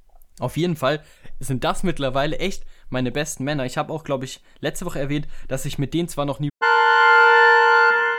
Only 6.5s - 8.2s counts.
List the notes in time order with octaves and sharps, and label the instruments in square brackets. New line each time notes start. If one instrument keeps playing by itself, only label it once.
[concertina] A#4 A5 C6 F#6